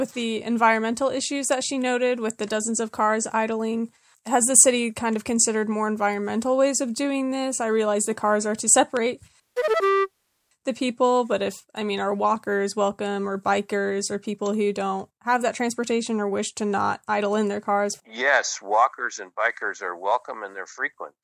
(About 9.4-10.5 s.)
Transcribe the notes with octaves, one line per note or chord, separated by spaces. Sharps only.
B4
D#5
A4
E5
G4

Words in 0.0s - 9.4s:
with the environmental issues that she noted, with the dozens of cars idling. Has the city kind of considered more environmental ways of doing this? I realize the cars are to separate